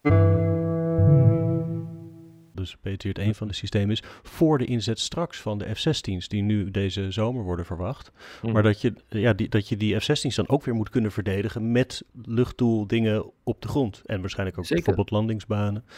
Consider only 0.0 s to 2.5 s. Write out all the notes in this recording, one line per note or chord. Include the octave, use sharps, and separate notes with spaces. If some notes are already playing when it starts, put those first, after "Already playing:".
D3
G2 E3
G2
D3
C3
A2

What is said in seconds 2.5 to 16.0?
dus Patriot een van de systemen is, voor de inzet straks van de F-16's die nu deze zomer worden verwacht. Mm. Maar dat je, ja, die, dat je die F-16's dan ook weer moet kunnen verdedigen met luchtdoeldingen op de grond. En waarschijnlijk ook Zeker. bijvoorbeeld landingsbanen.